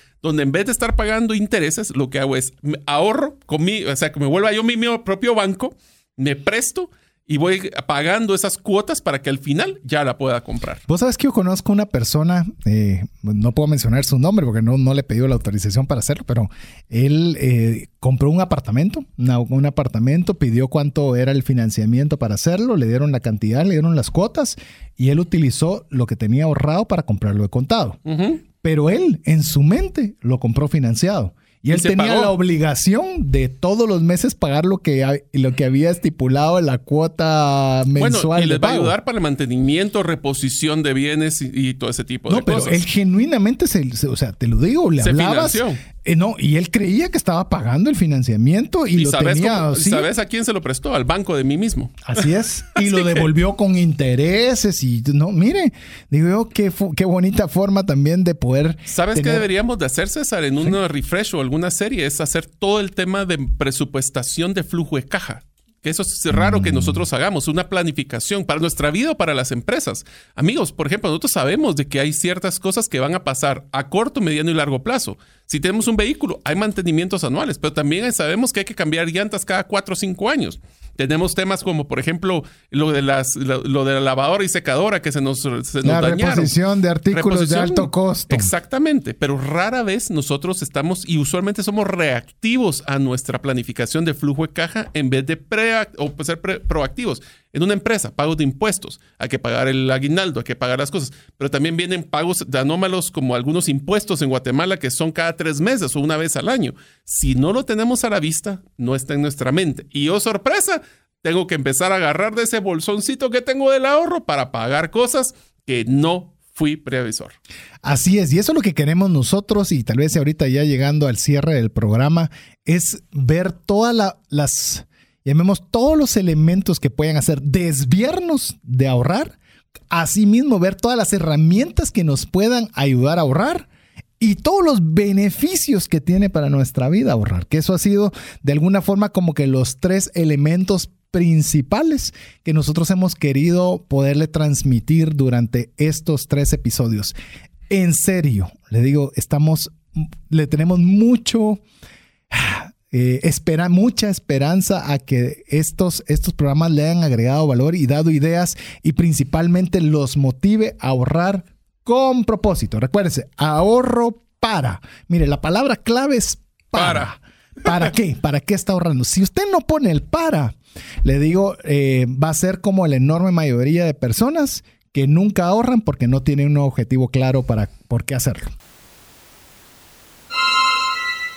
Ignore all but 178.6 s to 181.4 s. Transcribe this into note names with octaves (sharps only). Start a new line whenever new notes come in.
C6 E6 F6
B6